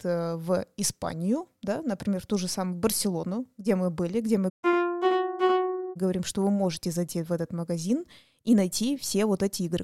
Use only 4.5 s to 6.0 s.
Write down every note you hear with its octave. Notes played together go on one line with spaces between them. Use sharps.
F4
F#4
F#4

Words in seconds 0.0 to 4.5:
э, в Испанию, да, например, в ту же самую Барселону, где мы были, где мы